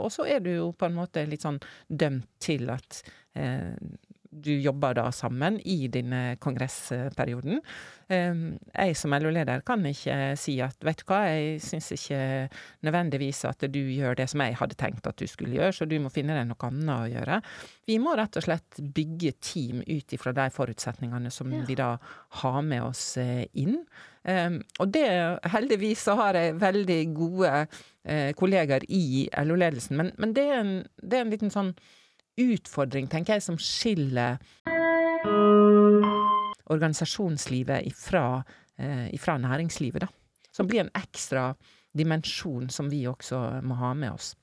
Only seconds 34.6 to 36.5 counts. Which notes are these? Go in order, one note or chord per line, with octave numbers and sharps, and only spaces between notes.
E4
G#3
C6